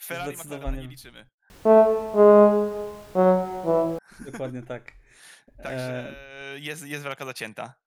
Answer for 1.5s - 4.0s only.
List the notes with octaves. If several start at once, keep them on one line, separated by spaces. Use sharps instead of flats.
A3
G#3
F#3
E3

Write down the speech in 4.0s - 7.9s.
Dokładnie tak. Także E, jest, jest walka zacięta.